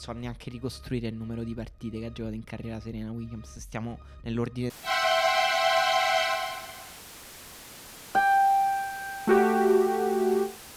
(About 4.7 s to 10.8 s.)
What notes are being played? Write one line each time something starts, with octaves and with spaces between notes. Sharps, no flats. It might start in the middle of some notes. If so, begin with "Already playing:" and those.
E5 F#5 G5 C6
G5
A3 F#4 G4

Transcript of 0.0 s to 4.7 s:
so neanche ricostruire il numero di partite che ha giocato in carriera Serena Williams. Stiamo nell'ordine